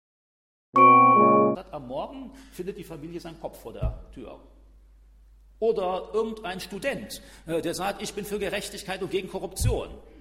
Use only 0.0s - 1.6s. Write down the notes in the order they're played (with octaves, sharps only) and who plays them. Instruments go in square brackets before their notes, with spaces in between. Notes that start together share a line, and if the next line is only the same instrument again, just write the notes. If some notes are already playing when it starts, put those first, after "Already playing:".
[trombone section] B2 C4 [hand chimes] C#6 D7
[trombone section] A#2 C#3 G#3